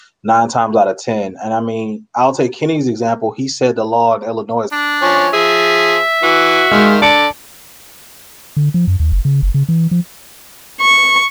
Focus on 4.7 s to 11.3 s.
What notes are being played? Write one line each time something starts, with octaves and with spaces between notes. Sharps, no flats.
D4
F3 C#5 G#5
F3 G#4 E5
E3 F#4
D#3 G#3 F5
D3 D5 A5 C#7
D3
F3
F#2
D#2
F#1
C#3
F#1
C#3
E3
F3
C#6